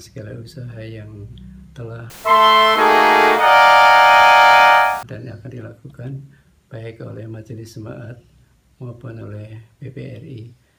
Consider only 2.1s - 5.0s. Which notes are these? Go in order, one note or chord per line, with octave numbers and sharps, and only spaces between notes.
A3 A4 E5 C6
A3 A#3 D#4 F#4 G#4 A4
D5 D#5 F5 F#5 G#5 A#5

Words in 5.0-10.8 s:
dan akan dilakukan baik oleh Majelis Jemaat maupun oleh PPRI.